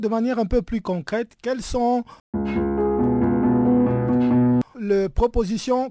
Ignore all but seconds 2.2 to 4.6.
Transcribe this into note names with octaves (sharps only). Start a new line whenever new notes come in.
C#2
C#2
G#4
B2
C#2
B2
B3
B2
B2
B2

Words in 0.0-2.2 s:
de manière un peu plus concrète, quelles sont